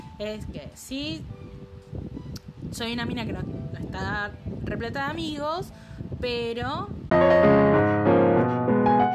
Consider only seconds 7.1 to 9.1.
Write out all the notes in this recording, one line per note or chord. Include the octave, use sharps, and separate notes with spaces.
F2 D#5
C#5
D#5
C#3 G#3
G#2
F3 A#3 C#4
B2
G#3 B3
G#5
F#5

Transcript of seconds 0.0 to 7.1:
es que sí, soy una mina que no, está repleta de amigos, pero